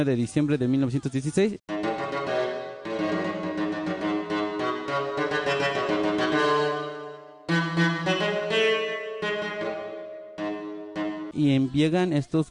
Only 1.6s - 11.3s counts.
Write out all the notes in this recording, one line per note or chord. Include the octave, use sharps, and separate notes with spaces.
G#2
A2
C#3
C#3
B2
A2
G#2
F#2
G#2
F#2
G#2
G#2
F#2
G#2
G#2
B2
C#3
D3
D3
C#3
C#3
B2
G#2
G#2
B2
D3
E3
E3
F#3
G#3
A3
G#3
G#3
A2
G#2
G#2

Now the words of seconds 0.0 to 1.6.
de diciembre de 1916